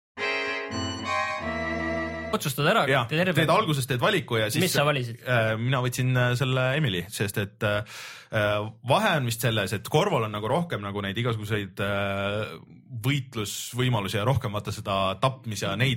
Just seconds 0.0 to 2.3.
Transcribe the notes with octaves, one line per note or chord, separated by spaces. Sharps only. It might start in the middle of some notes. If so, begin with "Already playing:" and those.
C#4 G#4 A#4 C5 E5 G5
F#2 A2 C4 F#6
D#5 G5 G#5 C6 C#6 D#6
E2 A#3 E4 E5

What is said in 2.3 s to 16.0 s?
otsustad ära. teed alguses teed valiku ja siis. mis sa valisid äh,? mina võtsin äh, selle Emily, sest et äh, äh, vahe on vist selles, et Corval on nagu rohkem nagu neid igasuguseid äh, võitlusvõimalusi ja rohkem vaata seda tapmis ja neid.